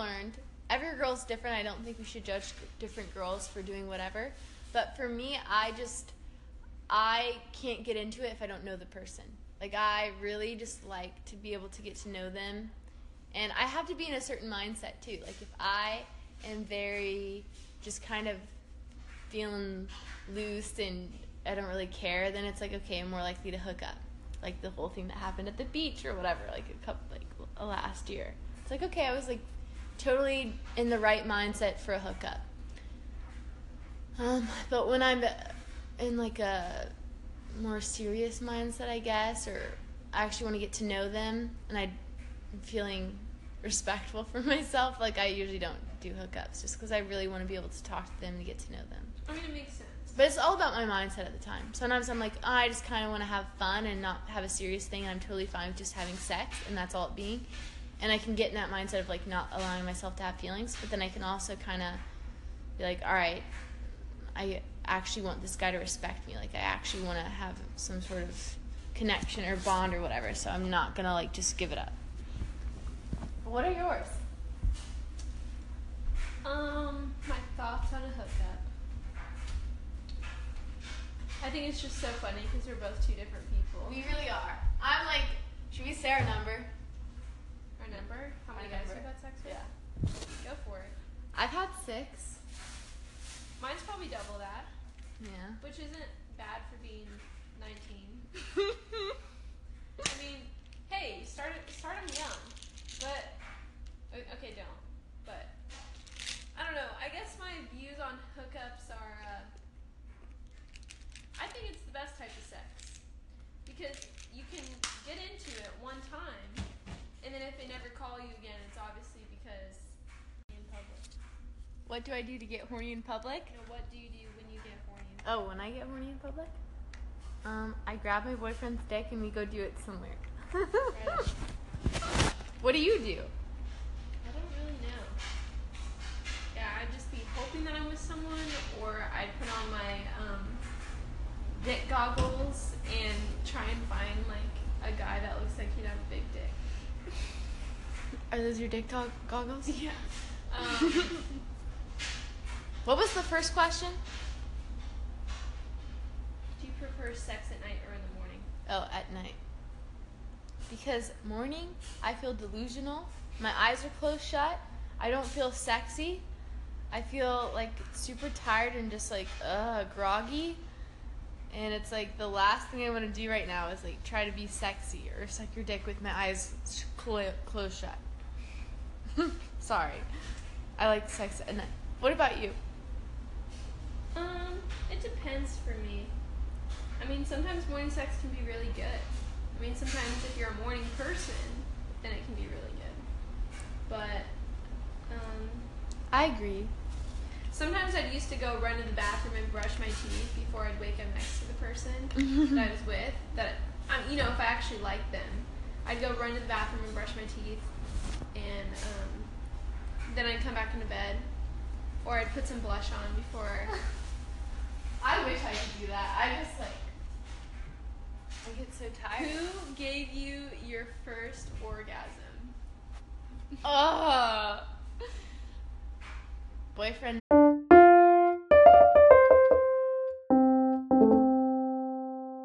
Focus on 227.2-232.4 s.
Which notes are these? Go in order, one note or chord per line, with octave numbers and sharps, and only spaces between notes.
D4
F4
D5
F5
D5
F5
D5
C5
C5
C5
C4
C4
A3
C4